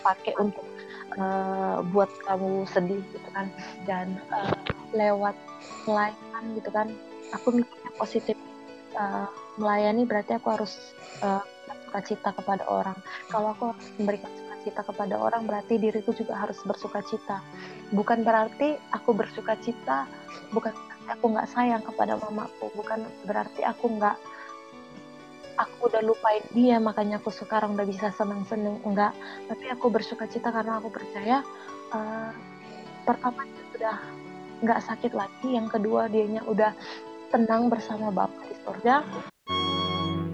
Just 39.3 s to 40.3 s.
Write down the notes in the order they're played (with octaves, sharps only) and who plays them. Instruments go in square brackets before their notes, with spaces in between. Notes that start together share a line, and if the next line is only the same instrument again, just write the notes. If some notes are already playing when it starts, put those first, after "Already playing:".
[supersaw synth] F#2 [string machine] E3 [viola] C#6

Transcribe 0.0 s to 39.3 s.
pakai untuk uh, buat kamu sedih gitu kan. Dan uh, lewat pelayanan gitu kan. Aku mikirnya positif uh, melayani berarti aku harus uh, cita kepada orang. Kalau aku memberikan sukacita kepada orang berarti diriku juga harus bersuka cita. Bukan berarti aku bersuka cita bukan aku nggak sayang kepada mamaku bukan berarti aku nggak aku udah lupain dia makanya aku sekarang udah bisa seneng-seneng enggak. Tapi aku bersuka cita karena aku percaya uh, pertama dia sudah nggak sakit lagi yang kedua dianya udah tenang bersama bapak di surga